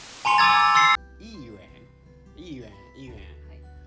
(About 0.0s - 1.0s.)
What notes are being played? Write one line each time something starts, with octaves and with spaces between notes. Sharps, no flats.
G#5 A#5 C6 C#7 F7
G#5 D6 E6 G#6 A6
C6 E6 A6 C7 C#7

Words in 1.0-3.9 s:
いい園いい園いい園はい。